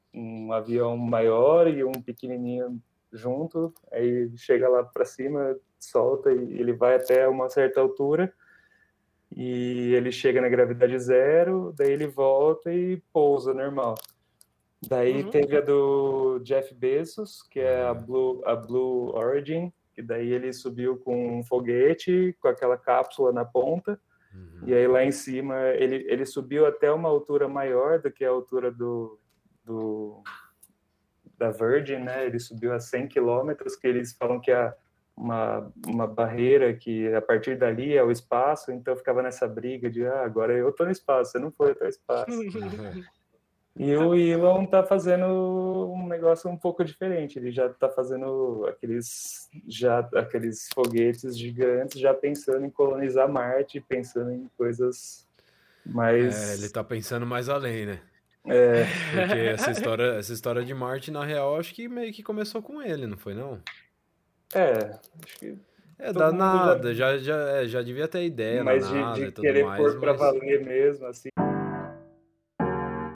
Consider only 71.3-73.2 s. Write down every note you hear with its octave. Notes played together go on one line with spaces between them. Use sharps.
A1 G2 D3 G3 B3
D#2 C#3 F#3 A#3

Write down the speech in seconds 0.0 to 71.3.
um avião maior e um pequenininho junto, aí chega lá para cima, solta e ele vai até uma certa altura e ele chega na gravidade zero, daí ele volta e pousa normal. Daí uhum. teve a do Jeff Bezos, que é a Blue, a Blue Origin, que daí ele subiu com um foguete, com aquela cápsula na ponta, uhum. e aí lá em cima ele, ele subiu até uma altura maior do que a altura do, do da Virgin, né? Ele subiu a 100 quilômetros, que eles falam que é uma, uma barreira que a partir dali é o espaço, então ficava nessa briga de ah, agora eu tô no espaço, você não foi até o espaço. e o Elon tá fazendo um negócio um pouco diferente, ele já tá fazendo aqueles já aqueles foguetes gigantes já pensando em colonizar Marte, pensando em coisas mais é, ele tá pensando mais além, né? É. Porque essa história, essa história de Marte, na real, acho que meio que começou com ele, não foi não? É, acho que. É, danada, já, já, já, é, já devia ter ideia, mas de, de querer mais, pôr para mas... valer mesmo, assim,